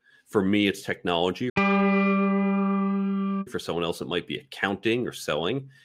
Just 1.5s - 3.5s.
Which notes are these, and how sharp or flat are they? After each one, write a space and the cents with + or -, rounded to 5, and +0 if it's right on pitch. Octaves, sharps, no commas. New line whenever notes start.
G3 +0 G4 +35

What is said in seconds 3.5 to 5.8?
For someone else, it might be accounting or selling.